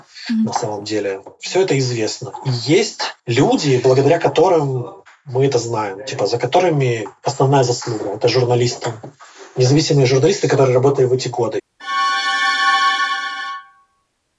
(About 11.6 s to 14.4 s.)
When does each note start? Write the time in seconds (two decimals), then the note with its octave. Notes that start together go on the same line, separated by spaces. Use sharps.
11.85 G5 C#6 F#6 A6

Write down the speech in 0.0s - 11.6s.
на самом деле. Все это известно. И есть люди, благодаря которым мы это знаем, типа, за которыми основная заслуга– это журналисты. Независимые журналисты, которые работали в эти годы.